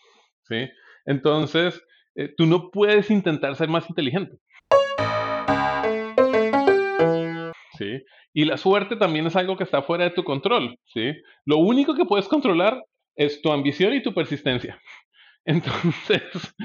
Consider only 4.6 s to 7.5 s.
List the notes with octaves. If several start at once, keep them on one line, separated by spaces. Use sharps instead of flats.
C#5
A1
C#2
A3
C4
A3
C#4
G4
E3